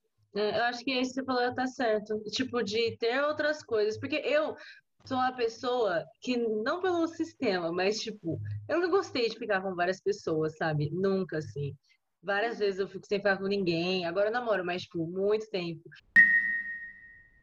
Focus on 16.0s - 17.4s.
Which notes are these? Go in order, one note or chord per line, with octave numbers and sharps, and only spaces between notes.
A#6 B6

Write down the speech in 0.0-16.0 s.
É, eu acho que isso que você falou tá certo. Tipo, de ter outras coisas. Porque eu sou uma pessoa que, não pelo sistema, mas, tipo, eu não gostei de ficar com várias pessoas, sabe? Nunca, assim. Várias vezes eu fico sem ficar com ninguém. Agora eu namoro, mas, tipo, muito tempo.